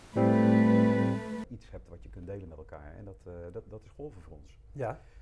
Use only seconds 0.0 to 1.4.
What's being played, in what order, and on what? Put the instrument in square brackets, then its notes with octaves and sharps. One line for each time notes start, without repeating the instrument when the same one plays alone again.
[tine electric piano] A2 G3 C4 [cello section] A3 B4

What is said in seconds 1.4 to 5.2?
iets hebt wat je kunt delen met elkaar. En dat, uh, dat, dat is golven voor ons. Ja.